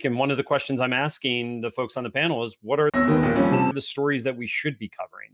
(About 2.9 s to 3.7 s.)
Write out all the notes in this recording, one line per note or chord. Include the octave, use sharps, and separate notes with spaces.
E2 C#5 E6 A#6
D#2 D#3 B3
A#1 A#2
F3 G3 C#4
C3 A5 E7